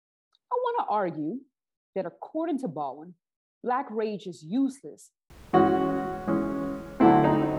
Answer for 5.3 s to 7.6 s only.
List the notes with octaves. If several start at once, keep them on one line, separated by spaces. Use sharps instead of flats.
E3 G#3 C#4 F#4
E3 G#3 C#4
D3 F#3 A3 C4 E4
D#4